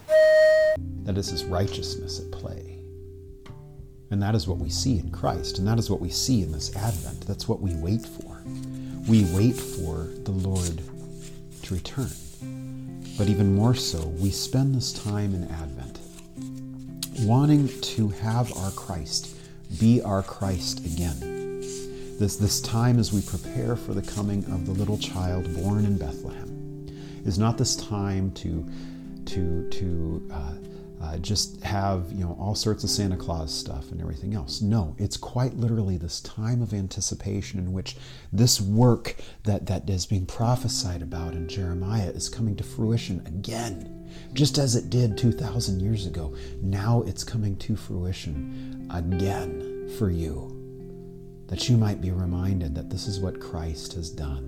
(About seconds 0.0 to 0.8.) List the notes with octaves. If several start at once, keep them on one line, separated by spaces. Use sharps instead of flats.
D#5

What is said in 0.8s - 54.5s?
That is his righteousness at play. And that is what we see in Christ. And that is what we see in this Advent. That's what we wait for. We wait for the Lord to return. But even more so, we spend this time in Advent wanting to have our Christ be our Christ again. This, this time as we prepare for the coming of the little child born in Bethlehem is not this time to, to, to uh, uh, just have you know all sorts of Santa Claus stuff and everything else. No, it's quite literally this time of anticipation in which this work that, that is being prophesied about in Jeremiah is coming to fruition again, just as it did 2,000 years ago. Now it's coming to fruition again for you that you might be reminded that this is what Christ has done.